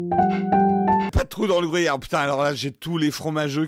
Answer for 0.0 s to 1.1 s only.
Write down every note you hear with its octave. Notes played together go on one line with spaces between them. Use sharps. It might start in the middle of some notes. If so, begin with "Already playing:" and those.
Already playing: F3
G5
G3 F#5
G3 G5
A5